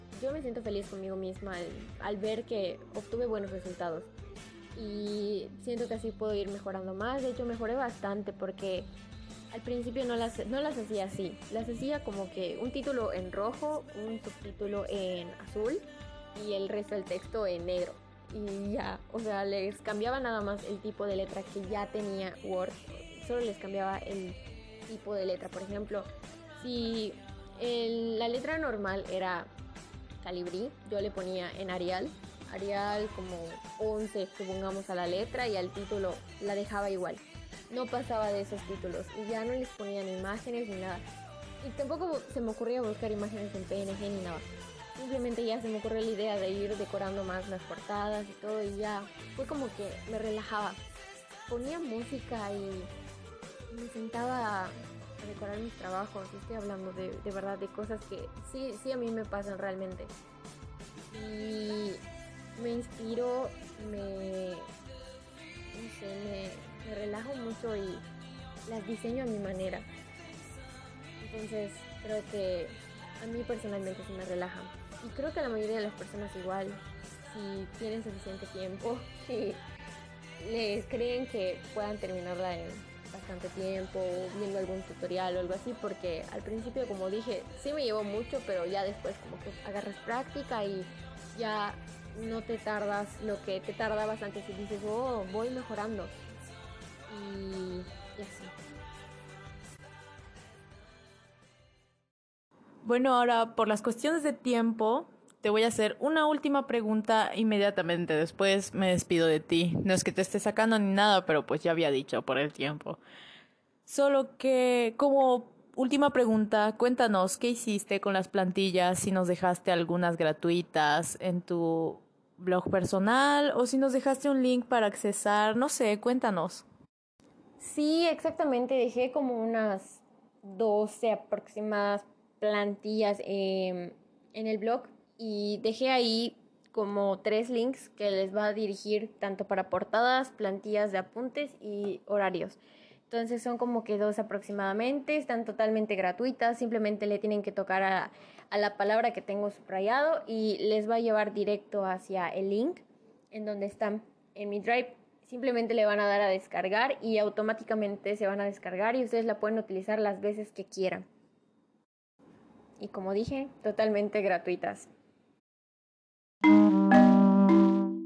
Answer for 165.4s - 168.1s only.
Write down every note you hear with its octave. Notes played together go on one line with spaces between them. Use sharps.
G#3 D#4
G3
B3 D#5
E4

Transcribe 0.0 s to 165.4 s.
yo me siento feliz conmigo misma al, al ver que obtuve buenos resultados. Y siento que así puedo ir mejorando más. De hecho, mejoré bastante porque al principio no las, no las hacía así, las hacía como que un título en rojo, un subtítulo en azul y el resto del texto en negro. Y ya, o sea, les cambiaba nada más el tipo de letra que ya tenía Word, solo les cambiaba el tipo de letra. Por ejemplo, si la letra normal era Calibri, yo le ponía en Arial, Arial como 11, supongamos a la letra y al título la dejaba igual no pasaba de esos títulos y ya no les ponían imágenes ni nada. Y tampoco se me ocurría buscar imágenes en PNG ni nada. Simplemente ya se me ocurrió la idea de ir decorando más las portadas y todo y ya fue como que me relajaba. Ponía música y me sentaba a decorar mis trabajos. Estoy hablando de, de verdad de cosas que sí, sí a mí me pasan realmente. Y me inspiro, me, no sé, me, relajo mucho y las diseño a mi manera. Entonces creo que a mí personalmente se me relajan. Y creo que a la mayoría de las personas igual, si tienen suficiente tiempo y les creen que puedan terminarla en bastante tiempo, viendo algún tutorial o algo así, porque al principio, como dije, sí me llevó mucho, pero ya después como que agarras práctica y ya no te tardas lo que te tardabas antes y dices, oh, voy mejorando. Y, así. Bueno, ahora por las cuestiones de tiempo, te voy a hacer una última pregunta inmediatamente. Después me despido de ti. No es que te esté sacando ni nada, pero pues ya había dicho por el tiempo. Solo que como última pregunta, cuéntanos qué hiciste con las plantillas, si nos dejaste algunas gratuitas en tu blog personal o si nos dejaste un link para accesar, no sé, cuéntanos. Sí, exactamente, dejé como unas 12 aproximadas plantillas en el blog y dejé ahí como tres links que les va a dirigir tanto para portadas, plantillas de apuntes y horarios. Entonces son como que dos aproximadamente, están totalmente gratuitas, simplemente le tienen que tocar a, a, la palabra que tengo subrayado y les va a llevar directo hacia el link en donde están en mi drive. Simplemente le van a dar a descargar y automáticamente se van a descargar y ustedes la pueden utilizar las veces que quieran. Y como dije, totalmente gratuitas.